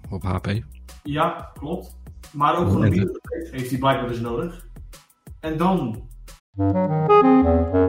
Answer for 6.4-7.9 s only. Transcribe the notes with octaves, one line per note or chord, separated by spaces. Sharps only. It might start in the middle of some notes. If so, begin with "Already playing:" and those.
G2
F#3
D#3
G#4
C4
E2
F#2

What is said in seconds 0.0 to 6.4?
Op HP. Ja, klopt. Maar ook gewoon een bibliotheek heeft hij blijkbaar dus nodig. En dan